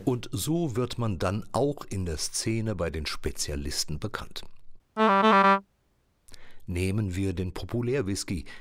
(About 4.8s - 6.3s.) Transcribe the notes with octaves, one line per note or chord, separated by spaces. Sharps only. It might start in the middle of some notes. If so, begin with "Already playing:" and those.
A3
G3
A3
G3
G3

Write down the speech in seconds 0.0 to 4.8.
Und so wird man dann auch in der Szene bei den Spezialisten bekannt.